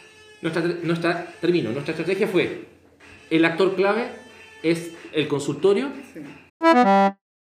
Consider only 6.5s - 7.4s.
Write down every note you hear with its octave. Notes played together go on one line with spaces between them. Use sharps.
E4
B3
G3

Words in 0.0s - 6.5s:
nuestra, nuestra, termino, nuestra estrategia fue, el actor clave es el consultorio, Sí.